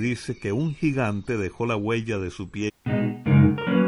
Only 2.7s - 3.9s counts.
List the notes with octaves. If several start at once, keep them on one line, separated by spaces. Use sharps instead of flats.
B2 G#3 D#4
F#2 C#3 G#3 D#4 A#4
A#4
F#3 A#3 C#4 B4